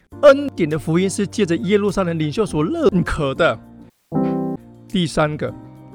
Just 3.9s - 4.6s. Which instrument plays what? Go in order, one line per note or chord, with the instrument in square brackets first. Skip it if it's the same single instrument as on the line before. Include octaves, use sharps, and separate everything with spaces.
[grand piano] E3 G3 C4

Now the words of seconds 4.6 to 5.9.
第三个。